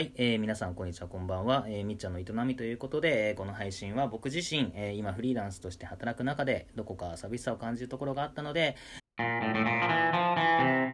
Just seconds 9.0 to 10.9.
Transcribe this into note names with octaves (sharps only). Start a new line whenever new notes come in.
A#2
A2
A2
A#2
F3
E3
F3
E3
C3